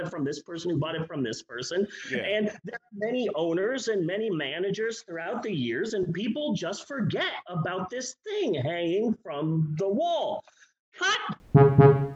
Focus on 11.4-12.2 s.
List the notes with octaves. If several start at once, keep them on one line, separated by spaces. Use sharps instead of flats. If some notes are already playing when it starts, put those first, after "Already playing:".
C#3
C#3